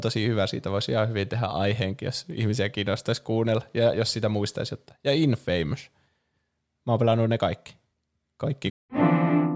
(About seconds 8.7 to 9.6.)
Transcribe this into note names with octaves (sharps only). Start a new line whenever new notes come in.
D3 E3 F3 B3 C4 D4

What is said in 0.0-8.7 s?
tosi hyvä. Siitä voisi ihan hyvin tehdä aiheenkin, jos ihmisiä kiinnostaisi kuunnella ja jos sitä muistaisi jotain. Ja Infamous. Mä oon pelannut ne kaikki. Kaikki